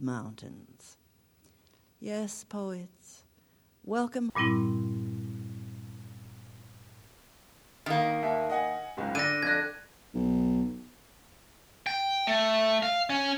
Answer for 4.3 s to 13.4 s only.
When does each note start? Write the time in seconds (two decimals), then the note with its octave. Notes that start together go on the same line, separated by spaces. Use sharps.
4.35 G2 A#2 G3 C4 E4
7.86 D#3 A#3 D#4
8.22 D#2 E5
8.50 D#5 F#5 G#5
8.97 F#1 C#2 G#2
9.15 D3 D5 A#6 D#7
9.43 F2 D5 F#6 G#6 A#6
10.14 B1
11.87 G5
12.27 A3
12.83 F5
13.10 C#4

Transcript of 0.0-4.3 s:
mountains. Yes, poets, welcome